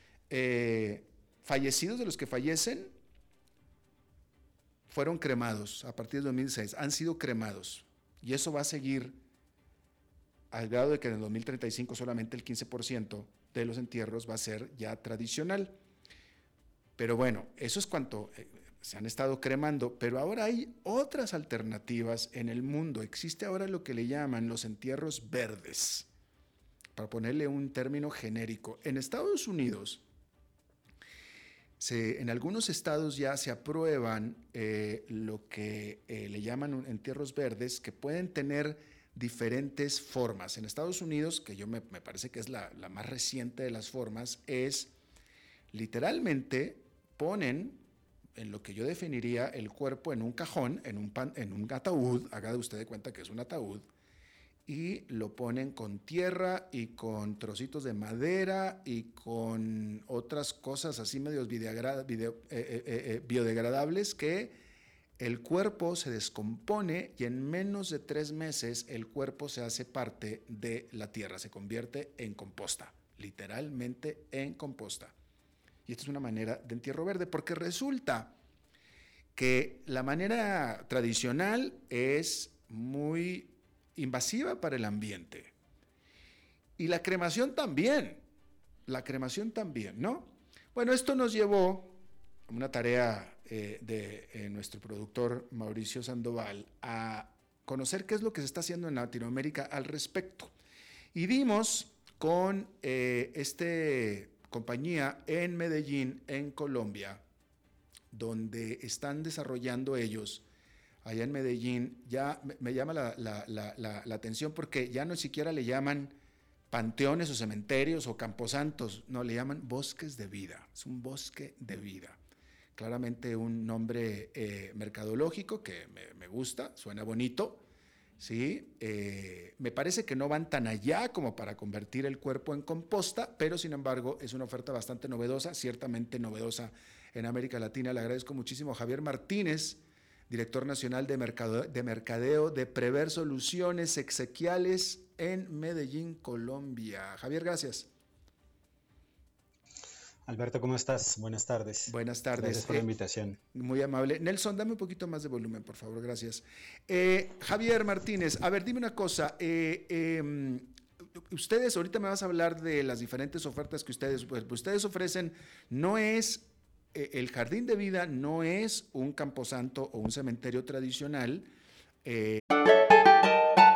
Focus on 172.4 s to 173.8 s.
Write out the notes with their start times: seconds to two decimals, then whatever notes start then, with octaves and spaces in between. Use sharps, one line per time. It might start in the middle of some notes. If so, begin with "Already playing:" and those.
172.50 D4 A4 F#5
172.66 A4 C#5 E5
172.90 G#4 A4 G#5
173.05 G4
173.23 A#4 D#5 A5
173.57 B4 F#5 A5 A#5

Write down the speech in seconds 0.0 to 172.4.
eh, fallecidos, de los que fallecen, fueron cremados a partir del 2016, han sido cremados. Y eso va a seguir al grado de que en el 2035 solamente el 15% de los entierros va a ser ya tradicional. Pero bueno, eso es cuanto eh, se han estado cremando, pero ahora hay otras alternativas en el mundo. Existe ahora lo que le llaman los entierros verdes, para ponerle un término genérico. En Estados Unidos, en algunos estados ya se aprueban eh, lo que eh, le llaman entierros verdes, que pueden tener diferentes formas. En Estados Unidos, que yo me, parece que es la, más reciente de las formas, es literalmente ponen en lo que yo definiría el cuerpo en un cajón, en un, en un ataúd, haga de usted de cuenta que es un ataúd, y lo ponen con tierra y con trocitos de madera y con otras cosas así medios eh, eh, eh, biodegradables que el cuerpo se descompone y en menos de tres meses el cuerpo se hace parte de la tierra, se convierte en composta, literalmente en composta. Y esta es una manera de entierro verde, porque resulta que la manera tradicional es muy invasiva para el ambiente. Y la cremación también, la cremación también, ¿no? Bueno, esto nos llevó a una tarea eh, de eh, nuestro productor Mauricio Sandoval a conocer qué es lo que se está haciendo en Latinoamérica al respecto. Y vimos con eh, esta compañía en Medellín, en Colombia, donde están desarrollando ellos, allá en Medellín, ya me, llama la, atención porque ya no siquiera le llaman panteones o cementerios o camposantos, no, le llaman bosques de vida, es un bosque de vida claramente un nombre eh, mercadológico que me, gusta, suena bonito. ¿sí? Eh, me parece que no van tan allá como para convertir el cuerpo en composta, pero sin embargo es una oferta bastante novedosa, ciertamente novedosa en América Latina. Le agradezco muchísimo a Javier Martínez, director nacional de, de mercadeo de Prever Soluciones Exequiales en Medellín, Colombia. Javier, gracias. Alberto, ¿cómo estás? Buenas tardes. Buenas tardes. Gracias por la eh, invitación. muy amable. Nelson, dame un poquito más de volumen, por favor, gracias. Eh, Javier Martínez, a ver, dime una cosa. Eh, em, ustedes, ahorita me vas a hablar de las diferentes ofertas que ustedes, pues, ustedes ofrecen, no es, el jardín de vida no es un camposanto o un cementerio tradicional,